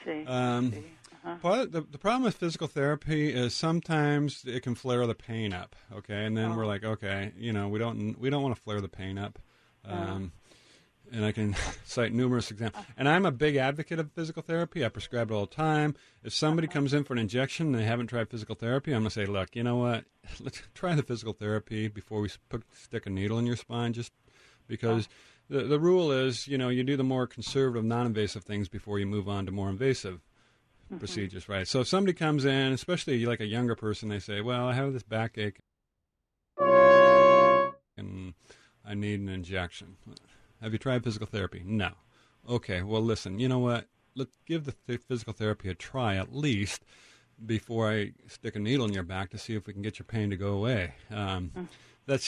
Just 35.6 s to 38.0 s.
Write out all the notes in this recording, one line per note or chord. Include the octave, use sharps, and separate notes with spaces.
C2 C#3 F4 C#5